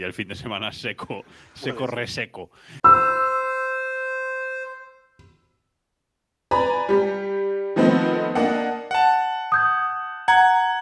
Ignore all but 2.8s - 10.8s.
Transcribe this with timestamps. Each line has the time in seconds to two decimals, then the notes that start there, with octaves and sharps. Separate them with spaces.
2.84 C5 E6
6.51 B4 D5 G#5 A#5 B5
6.89 G3 G4
7.76 D#3 F3 A3 B3 C4 D#4
8.35 A#3 D4 D#5 F#5
8.91 F#5 A5
9.52 D#6 G6 G#6
10.28 F#5 A#5 G#6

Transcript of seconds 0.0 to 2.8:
ya el fin de semana seco, seco, reseco.